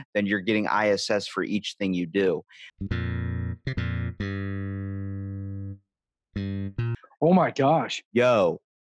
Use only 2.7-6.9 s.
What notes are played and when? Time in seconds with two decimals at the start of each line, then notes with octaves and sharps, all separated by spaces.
2.81 G2
2.91 F2 A#2
3.67 C3
3.77 F2 A#2
4.20 G2
6.36 G2
6.78 A#2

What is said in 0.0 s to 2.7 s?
then you're getting iss for each thing you do